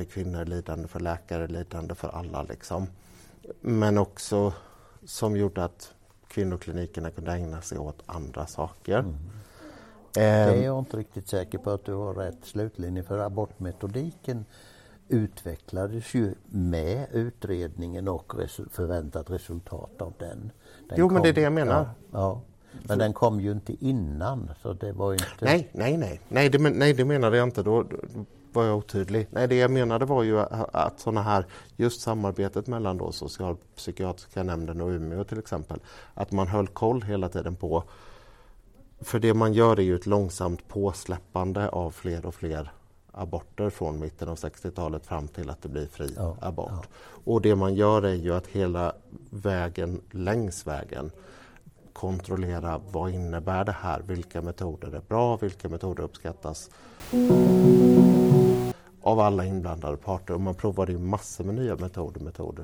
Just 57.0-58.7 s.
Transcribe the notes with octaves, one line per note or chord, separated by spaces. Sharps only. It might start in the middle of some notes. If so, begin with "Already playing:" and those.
B3
B1
F#3
B2
B3
B1
F#3
B2
F#4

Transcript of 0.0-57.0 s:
kvinnor, lidande för läkare, lidande för alla liksom. Men också som gjorde att kvinnoklinikerna kunde ägna sig åt andra saker. Mm. Det är jag inte riktigt säker på att du har rätt slutlinje för abortmetodiken utvecklades ju med utredningen och resu- förväntat resultat av den. den Jo, men det är det jag menar. Ja, ja. Men den kom ju inte innan så det var inte... Nej, nej, nej. Nej det, nej, det menade jag inte. Då, då var jag otydlig. Nej, det jag menade var ju att, att sådana här, just samarbetet mellan då socialpsykiatriska nämnden och Umeå till exempel, att man höll koll hela tiden på för det man gör är ju ett långsamt påsläppande av fler och fler aborter från mitten av 60-talet fram till att det blir fri Ja, abort. ja. Och det man gör är ju att hela vägen, längs vägen, kontrollera vad innebär det här? Vilka metoder är bra? Vilka metoder uppskattas